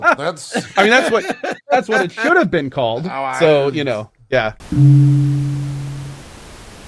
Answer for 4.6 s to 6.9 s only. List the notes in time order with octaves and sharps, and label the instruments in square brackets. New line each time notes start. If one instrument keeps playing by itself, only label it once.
[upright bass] C#3 D4